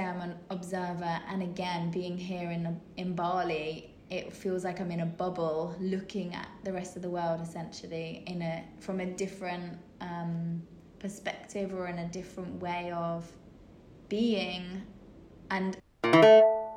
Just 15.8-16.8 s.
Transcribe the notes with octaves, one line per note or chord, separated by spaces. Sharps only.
A#2
E3
A3